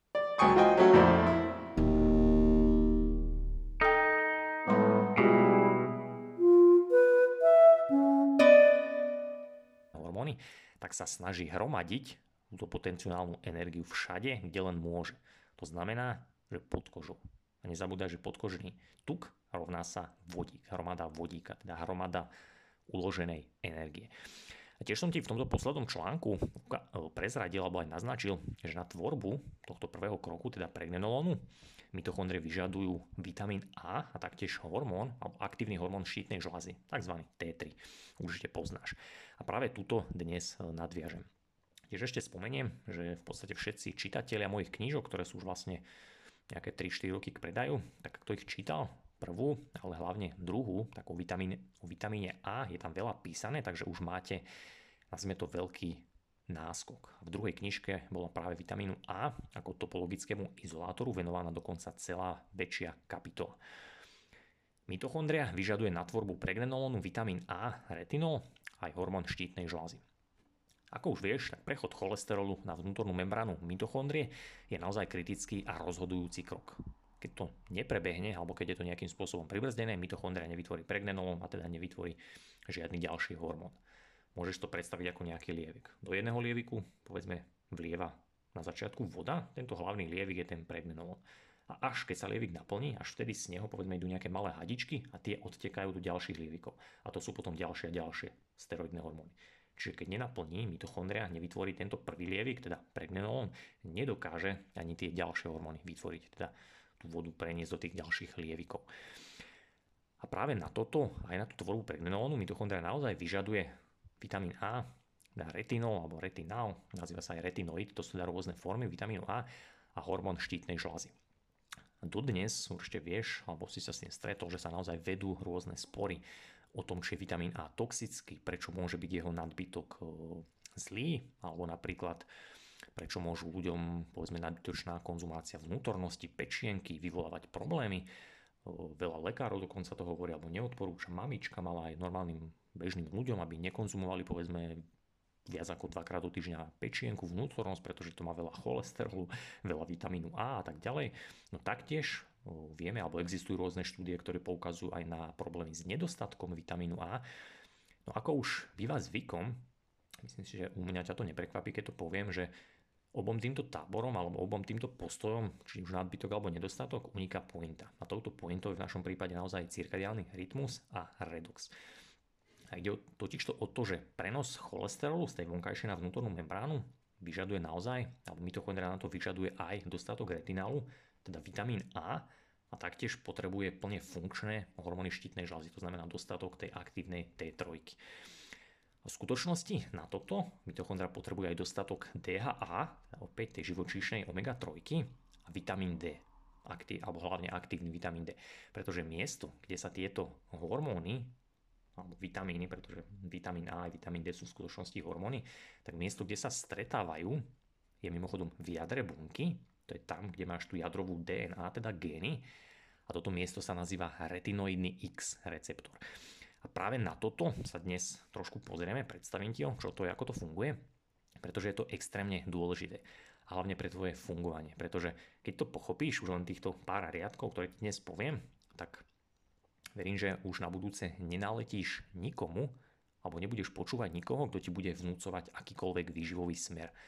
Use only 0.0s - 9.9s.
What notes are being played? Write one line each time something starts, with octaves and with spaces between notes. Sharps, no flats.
D5
C#2 F#3 G5 G#5 C#6 D#6
F4 F#4 C5 D#5 G5 G#5
F#3 A3 C#4 F#4
A#1 F2 A3 E4 C5 D5
E4
D1 D#2
D#4 A4 G5
A2 G3 G#3 B3 C6
B2 G3 G#3 E4 F4 G4 G#4
F4
B4
E5
C#4
B3 D5 D#5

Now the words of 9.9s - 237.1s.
hormóny, tak sa snaží hromadiť túto potenciálnu energiu všade, kde len môže. To znamená, že pod kožou. A nezabúdaj, že podkožný tuk rovná sa vodík, hromada vodíka, teda hromada uloženej energie. Tiež som ti v tomto poslednom článku prezradil alebo aj naznačil, že na tvorbu tohto prvého kroku, teda pregnenolonu, mitochondrie vyžadujú vitamín A a taktiež hormón, aktívny hormón štítnej žľazy, tzv. T3. Určite poznáš. A práve túto dnes e, nadviažem. Tiež ešte spomeniem, že v podstate všetci čitatelia mojich knížok, ktoré sú už vlastne nejaké 3-4 roky k predaju, tak kto ich čítal, prvú, ale hlavne druhú, tak o vitamíne, o vitamíne A je tam veľa písané, takže už máte, nazvime to veľký náskok. V druhej knižke bola práve vitamínu A ako topologickému izolátoru venovaná dokonca celá väčšia kapitola. Mitochondria vyžaduje na tvorbu pregnenolonu vitamín A, retinol aj hormón štítnej žlázy. Ako už vieš, tak prechod cholesterolu na vnútornú membránu mitochondrie je naozaj kritický a rozhodujúci krok. Keď to neprebehne, alebo keď je to nejakým spôsobom pribrzdené, mitochondria nevytvorí pregnenolon a teda nevytvorí žiadny ďalší hormón. Môžeš to predstaviť ako nejaký lievik. Do jedného lieviku, povedzme, vlieva na začiatku voda, tento hlavný lievik je ten pregnenolon. A až keď sa lievik naplní, až vtedy z neho povedzme idú nejaké malé hadičky a tie odtekajú do ďalších lievikov. A to sú potom ďalšie a ďalšie steroidné hormóny. Čiže keď nenaplní mitochondria, nevytvorí tento prvý lievik, teda pregnenolon, nedokáže ani tie ďalšie hormóny vytvoriť, teda tú vodu preniesť do tých ďalších lievikov. A práve na toto, aj na tú tvorbu pregnenolonu, mitochondria naozaj vyžaduje vitamín A, dá retinol alebo retinál, nazýva sa aj retinoid, to sú teda rôzne formy vitamínu A a hormón štítnej žľazy. Dodnes určite vieš, alebo si sa s tým stretol, že sa naozaj vedú rôzne spory o tom, či je vitamín A toxický, prečo môže byť jeho nadbytok e, zlý, alebo napríklad prečo môžu ľuďom povedzme nadbytočná konzumácia vnútornosti, pečienky vyvolávať problémy. Veľa lekárov dokonca to hovorí, alebo neodporúča. Mamička mala aj normálnym bežným ľuďom, aby nekonzumovali povedzme viac ako dvakrát do týždňa pečienku, vnútornosť, pretože to má veľa cholesterolu, veľa vitamínu A a tak ďalej. No taktiež vieme, alebo existujú rôzne štúdie, ktoré poukazujú aj na problémy s nedostatkom vitamínu A. No ako už býva zvykom, myslím si, že u mňa ťa to neprekvapí, keď to poviem, že obom týmto táborom alebo obom týmto postojom, či už nadbytok alebo nedostatok, uniká pointa. A touto pointou je v našom prípade naozaj cirkadiálny rytmus a redox. A ide totiž to o to, že prenos cholesterolu z tej vonkajšej na vnútornú membránu vyžaduje naozaj, alebo mitochondria na to vyžaduje aj dostatok retinálu, teda vitamín A, a taktiež potrebuje plne funkčné hormóny štítnej žľazy, to znamená dostatok tej aktívnej T3. V skutočnosti na toto mitochondria potrebuje aj dostatok DHA, opäť tej živočíšnej omega-3 a vitamín D, aktív, alebo hlavne aktívny vitamín D. Pretože miesto, kde sa tieto hormóny alebo vitamíny, pretože vitamín A a vitamín D sú v skutočnosti hormóny, tak miesto, kde sa stretávajú, je mimochodom v jadre bunky, to je tam, kde máš tú jadrovú DNA, teda gény, a toto miesto sa nazýva retinoidný X receptor. A práve na toto sa dnes trošku pozrieme, predstavím ti ho, čo to je, ako to funguje, pretože je to extrémne dôležité. A hlavne pre tvoje fungovanie. Pretože keď to pochopíš už len týchto pár riadkov, ktoré ti dnes poviem, tak verím, že už na budúce nenaletíš nikomu, alebo nebudeš počúvať nikoho, kto ti bude vnúcovať akýkoľvek výživový smer.